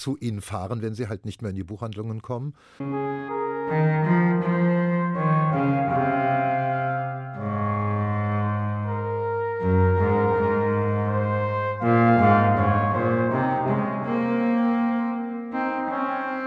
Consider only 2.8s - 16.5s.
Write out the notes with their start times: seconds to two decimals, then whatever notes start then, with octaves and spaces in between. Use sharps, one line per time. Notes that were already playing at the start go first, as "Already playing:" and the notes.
Already playing: C#3
2.93 G#4
3.30 A#4
3.68 D#3
4.04 F3
4.42 F3 C5
5.15 D#3 C#5
5.53 C#3 F5
5.90 C3 F5
7.37 G#2 C#5
8.86 A#4
9.61 F#2
9.98 G#2
10.35 G#2
11.09 C5
11.82 A#2 F5
12.19 G#2
12.57 G#2 C#5
12.94 A#2 C5
13.30 C3 D#4
13.68 G#3 C#4
14.05 A#3 C4
15.53 C4 D#4
15.90 C4 C#4